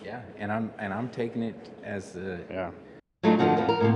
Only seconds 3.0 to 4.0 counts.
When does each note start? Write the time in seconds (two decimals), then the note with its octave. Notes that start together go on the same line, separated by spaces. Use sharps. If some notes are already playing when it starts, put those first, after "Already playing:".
3.23 F#3 G#3 A3 D4 D#4 F4
3.39 G2 B2 D3 D#3 F3 F#4
3.57 F2 E3 F3 B3
3.69 A#4
3.80 A2 C3 A#3